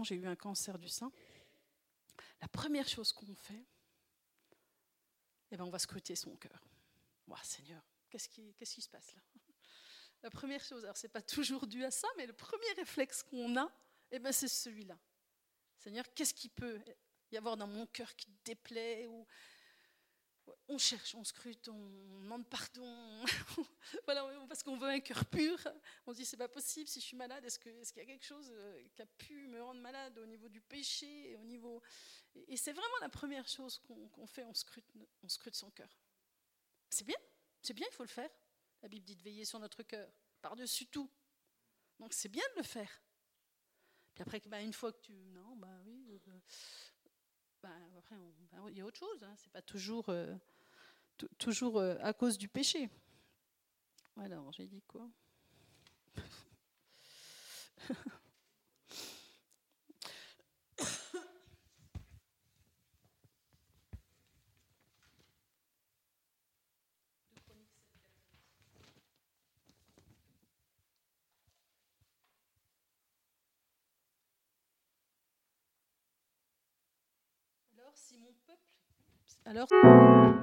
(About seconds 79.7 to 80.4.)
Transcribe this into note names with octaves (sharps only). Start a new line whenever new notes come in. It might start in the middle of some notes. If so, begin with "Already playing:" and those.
Already playing: F#4 G#4
B2 F#3 A3 C4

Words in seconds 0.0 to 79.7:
ans, j'ai eu un cancer du sein. La première chose qu'on fait, eh ben, on va scruter son cœur. Wow, Seigneur, qu'est-ce qui se passe là? La première chose, alors c'est pas toujours dû à ça, mais le premier réflexe qu'on a, eh ben, c'est celui-là. Seigneur, qu'est-ce qui peut y avoir dans mon cœur qui déplaît ou on cherche, on scrute, on demande pardon, voilà, parce qu'on veut un cœur pur. On se dit c'est pas possible si je suis malade. Est-ce qu'il y a quelque chose euh, qui a pu me rendre malade au niveau du péché, au niveau et c'est vraiment la première chose qu'on fait. On scrute, on scrute son cœur. C'est bien, c'est bien, il faut le faire. La Bible dit de veiller sur notre cœur par-dessus tout. Donc c'est bien de le faire. Puis après, bah, une fois que tu non, bah oui, euh, bah, après, bah, il y a autre chose. Hein. C'est pas toujours, euh, toujours euh, à cause du péché. Alors, j'ai dit quoi? Alors